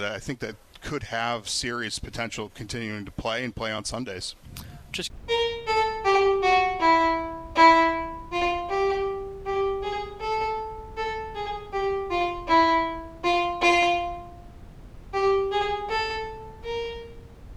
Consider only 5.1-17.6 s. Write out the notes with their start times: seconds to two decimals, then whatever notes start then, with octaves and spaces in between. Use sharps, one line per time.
5.29 A#4
5.67 A4
6.05 G4
6.43 F#4
6.80 E4
7.55 E4
8.32 F4
8.69 G4
9.46 G4
9.82 G#4
10.20 A4
10.97 A4
11.35 G#4
11.73 G4
12.11 F4
12.48 E4
13.24 F4
13.61 F4
15.13 G4
15.51 G#4
15.89 A4
16.64 A#4